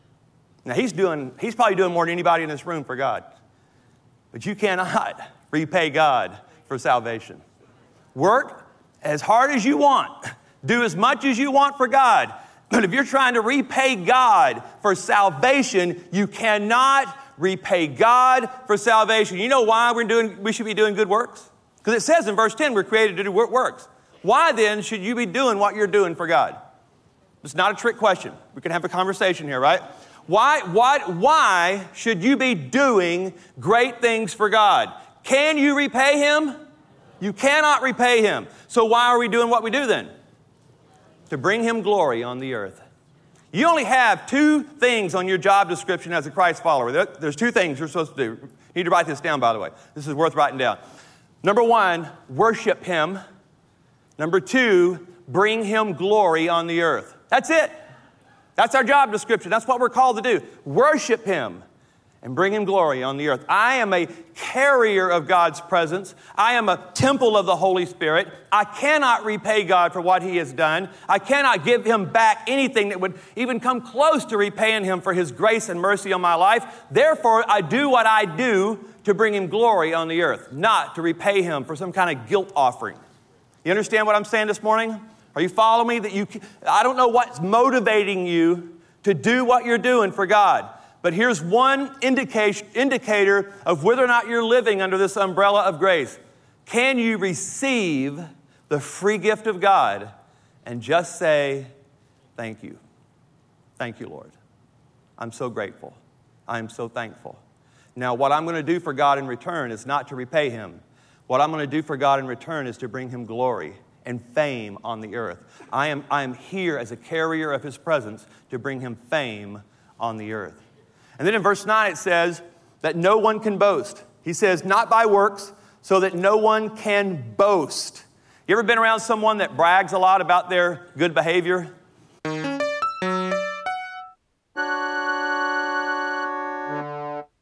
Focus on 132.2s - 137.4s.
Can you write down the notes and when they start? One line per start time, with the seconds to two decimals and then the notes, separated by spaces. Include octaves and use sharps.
132.25 D#3
132.44 C#4
132.60 D5
132.82 E6
133.02 F#3
133.31 D5
133.66 F#5
134.56 D4 F#4 C#5 F#6
136.68 D3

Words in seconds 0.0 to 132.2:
Now, he's, doing, he's probably doing more than anybody in this room for God. But you cannot repay God for salvation. Work as hard as you want, do as much as you want for God. But if you're trying to repay God for salvation, you cannot repay God for salvation. You know why we're doing, we should be doing good works? Because it says in verse 10, we're created to do works. Why then should you be doing what you're doing for God? It's not a trick question. We can have a conversation here, right? Why, why, why should you be doing great things for God? Can you repay him? You cannot repay him. So why are we doing what we do then? To bring him glory on the earth. You only have two things on your job description as a Christ follower. There's two things you're supposed to do. You need to write this down, by the way. This is worth writing down. Number one, worship him. Number two, bring him glory on the earth. That's it. That's our job description. That's what we're called to do. Worship Him and bring Him glory on the earth. I am a carrier of God's presence. I am a temple of the Holy Spirit. I cannot repay God for what He has done. I cannot give Him back anything that would even come close to repaying Him for His grace and mercy on my life. Therefore, I do what I do to bring Him glory on the earth, not to repay Him for some kind of guilt offering. You understand what I'm saying this morning? Are you following me? That you, I don't know what's motivating you to do what you're doing for God. But here's one indicator of whether or not you're living under this umbrella of grace. Can you receive the free gift of God and just say, Thank you? Thank you, Lord. I'm so grateful. I'm so thankful. Now, what I'm going to do for God in return is not to repay Him. What I'm going to do for God in return is to bring Him glory and fame on the earth. I am, I am here as a carrier of his presence to bring him fame on the earth. And then in verse 9 it says that no one can boast. He says, not by works, so that no one can boast. You ever been around someone that brags a lot about their good behavior?